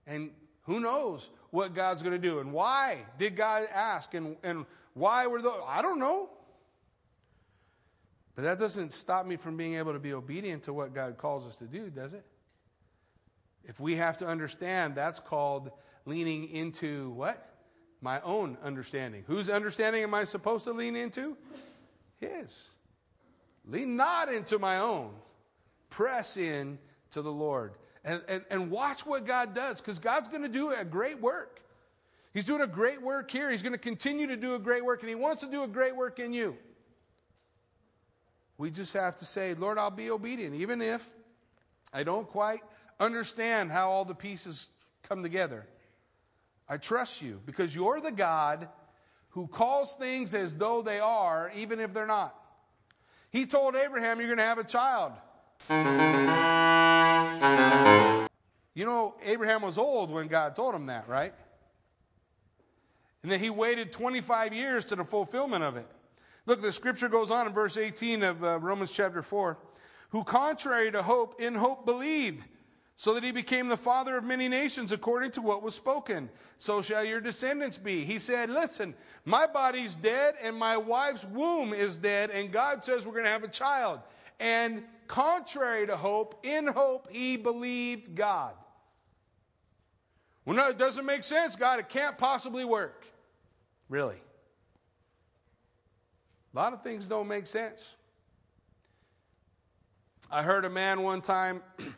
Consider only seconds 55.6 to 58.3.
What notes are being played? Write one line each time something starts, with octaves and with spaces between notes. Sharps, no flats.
D#3
C#3
D#3
C#3
E3
C#3
C3
C#3
G#2
A2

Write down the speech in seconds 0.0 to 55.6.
And who knows what God's going to do and why did God ask and, and why were those? I don't know. But that doesn't stop me from being able to be obedient to what God calls us to do, does it? If we have to understand, that's called leaning into what? My own understanding. Whose understanding am I supposed to lean into? His. Lean not into my own. Press in to the Lord. And, and, and watch what God does, because God's going to do a great work. He's doing a great work here. He's going to continue to do a great work, and He wants to do a great work in you. We just have to say, Lord, I'll be obedient, even if I don't quite understand how all the pieces come together. I trust you because you're the God who calls things as though they are, even if they're not. He told Abraham, You're going to have a child.